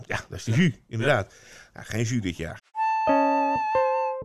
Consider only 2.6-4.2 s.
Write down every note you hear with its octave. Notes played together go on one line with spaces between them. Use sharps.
A5
C#4 D#5
C5